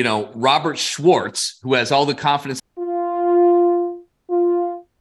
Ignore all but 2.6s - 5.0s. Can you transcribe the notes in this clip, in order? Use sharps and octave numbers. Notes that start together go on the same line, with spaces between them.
F4
F4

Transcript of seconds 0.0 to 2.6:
know, Robert Schwartz, who has all the confidence